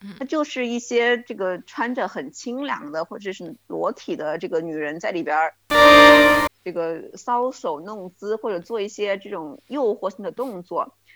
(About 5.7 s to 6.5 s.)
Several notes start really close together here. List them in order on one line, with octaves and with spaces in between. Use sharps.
D4 A#4 D5 C5 D#4